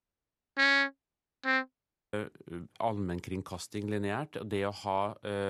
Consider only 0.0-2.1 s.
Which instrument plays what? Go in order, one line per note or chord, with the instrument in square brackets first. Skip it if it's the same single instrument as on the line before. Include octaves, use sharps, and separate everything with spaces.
[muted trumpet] C#4
C4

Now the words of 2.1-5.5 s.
allmennkringkasting lineært, det å ha